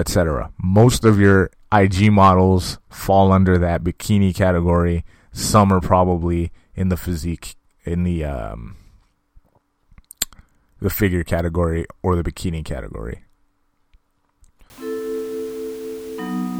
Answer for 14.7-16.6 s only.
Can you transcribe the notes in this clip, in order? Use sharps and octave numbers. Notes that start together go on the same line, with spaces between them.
C4 E4 A4
F#3 B3 D#4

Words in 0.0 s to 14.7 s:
etc most of your ig models fall under that bikini category. Some are probably in the physique in the um the figure category or the bikini category.